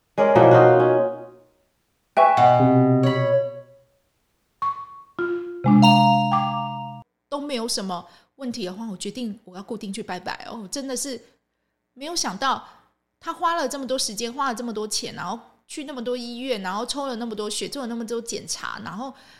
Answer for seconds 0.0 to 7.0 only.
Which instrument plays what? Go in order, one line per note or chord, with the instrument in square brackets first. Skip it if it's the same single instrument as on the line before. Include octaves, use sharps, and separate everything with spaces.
[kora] G#3 C#4 A#4 D5
B2 E3 F3 A#3
D#4 F4 F#4
C#4
[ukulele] B4 E5 G#5 [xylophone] G5 C#6
[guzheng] B2 [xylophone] F#5
[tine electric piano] C3
[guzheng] C#5 B5
[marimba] C#6
F4
C3 G#3 D4
[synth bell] F5 A#5 F7
[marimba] G5 D6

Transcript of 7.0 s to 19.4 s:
都没有什么问题的话，我决定我要固定去拜拜哦！真的是没有想到，他花了这么多时间，花了这么多钱，然后去那么多医院，然后抽了那么多血，做了那么多检查，然后